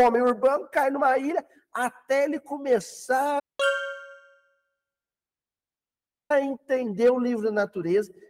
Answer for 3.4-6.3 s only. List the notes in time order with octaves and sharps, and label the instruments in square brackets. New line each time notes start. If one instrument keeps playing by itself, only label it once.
[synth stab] C#5 F6 G6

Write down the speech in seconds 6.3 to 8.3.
a entender o livro da natureza,